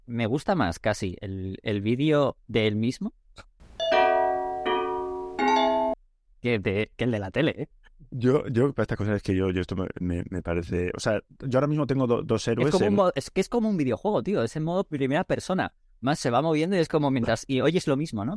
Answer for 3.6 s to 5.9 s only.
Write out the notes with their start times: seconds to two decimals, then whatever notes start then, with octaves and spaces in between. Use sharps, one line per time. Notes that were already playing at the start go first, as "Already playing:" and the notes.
3.80 E5
3.92 C#4 F#4 A4 D#5 F#5
4.66 C#4 F#4 A4
5.39 C4 E4 G#4 G#5
5.48 A5
5.56 E5 G#5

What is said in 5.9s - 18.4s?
que, de, que el de la tele, ¿eh? Yo, yo, para estas cosas es que yo, yo esto me, me, parece. O sea, yo ahora mismo tengo dos héroes. Es, como es que es como un videojuego, tío. Es en modo primera persona. Más se va moviendo y es como mientras. Y hoy es lo mismo, ¿no?